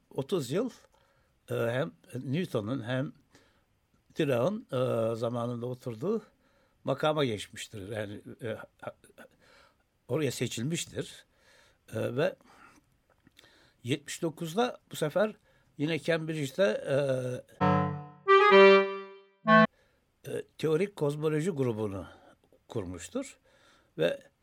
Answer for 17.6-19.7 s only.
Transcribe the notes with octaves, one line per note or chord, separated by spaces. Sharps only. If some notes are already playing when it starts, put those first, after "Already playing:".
Already playing: G2 D3 F#3
G4
G#4
G3 G4
E3 A3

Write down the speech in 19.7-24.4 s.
e, teorik kozmoloji grubunu kurmuştur. Ve